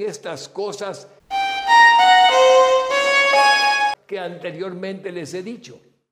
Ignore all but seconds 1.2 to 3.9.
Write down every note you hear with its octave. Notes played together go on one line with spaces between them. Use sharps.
G5
A#5
F#5
C5
C#5
G#5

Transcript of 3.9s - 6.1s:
que anteriormente les he dicho.